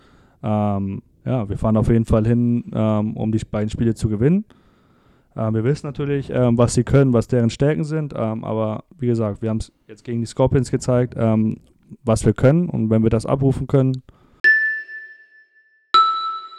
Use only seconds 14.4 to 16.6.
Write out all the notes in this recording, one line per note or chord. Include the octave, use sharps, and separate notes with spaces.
A6
E6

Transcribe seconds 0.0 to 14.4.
ähm, ja, wir fahren auf jeden Fall hin, ähm, um die beiden Spiele zu gewinnen. Ähm, wir wissen natürlich, ähm, was sie können, was deren Stärken sind, ähm, aber wie gesagt, wir haben es jetzt gegen die Scorpions gezeigt, was wir können und wenn wir das abrufen können,